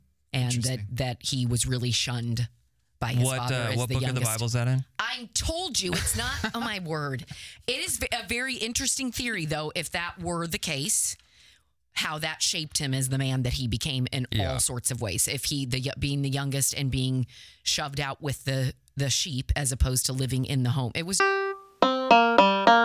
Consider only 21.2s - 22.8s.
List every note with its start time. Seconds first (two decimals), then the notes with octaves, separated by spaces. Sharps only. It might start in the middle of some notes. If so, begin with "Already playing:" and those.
Already playing: G4
21.82 C4
22.11 A#3
22.38 G3
22.67 A#3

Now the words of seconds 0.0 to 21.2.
and that that he was really shunned by his What father uh, what book youngest. of the Bible is that in? I told you it's not. oh my word! It is a very interesting theory, though. If that were the case, how that shaped him as the man that he became in Yeah. all sorts of ways. If he, the being the youngest and being shoved out with the the sheep as opposed to living in the home, it was